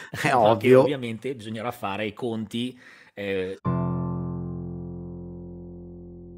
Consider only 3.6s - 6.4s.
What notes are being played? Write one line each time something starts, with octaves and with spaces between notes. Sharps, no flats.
F1 A5 C6 D6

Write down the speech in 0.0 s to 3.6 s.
è ovvio. ovviamente bisognerà fare i conti eh,